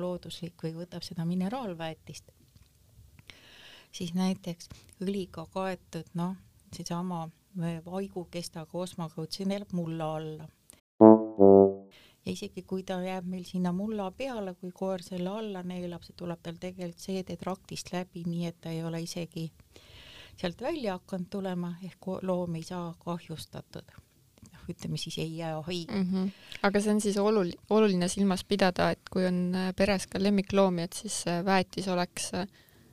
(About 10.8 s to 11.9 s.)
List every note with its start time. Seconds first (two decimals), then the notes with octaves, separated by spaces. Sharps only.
11.01 A2
11.39 G2